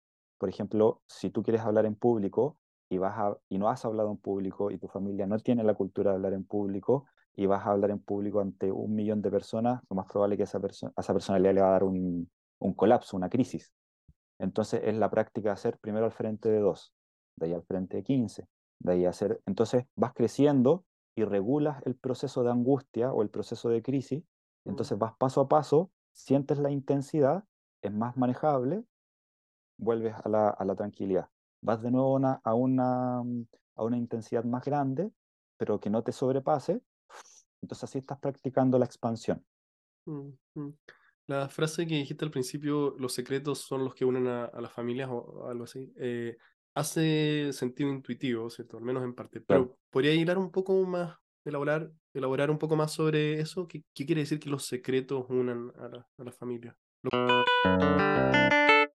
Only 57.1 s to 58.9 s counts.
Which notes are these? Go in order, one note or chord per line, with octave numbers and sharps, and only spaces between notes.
B2
B4
B4
F#2
D3
G3
C2
D4
D4
A4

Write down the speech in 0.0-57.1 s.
Por ejemplo, si tú quieres hablar en público, y, vas a, y no has hablado en público y tu familia no tiene la cultura de hablar en público y vas a hablar en público ante un millón de personas, lo más probable es que esa persona a esa personalidad le va a dar un, un colapso, una crisis. Entonces es la práctica de hacer primero al frente de dos, de ahí al frente de 15, de ahí hacer, entonces vas creciendo y regulas el proceso de angustia o el proceso de crisis, entonces mm. vas paso a paso, sientes la intensidad, es más manejable, vuelves a la, a la tranquilidad vas de nuevo a, una, a una intensidad más grande, pero que no te sobrepase, entonces así estás practicando la expansión. Mm, mm. La frase que dijiste al principio, los secretos son los que unen a, las familias o algo así, eh, hace sentido intuitivo, ¿cierto? Al menos en parte, pero podría hilar un poco más elaborar, elaborar un poco más sobre eso? ¿Qué, qué quiere decir que los secretos unan a la, a la familia? Lo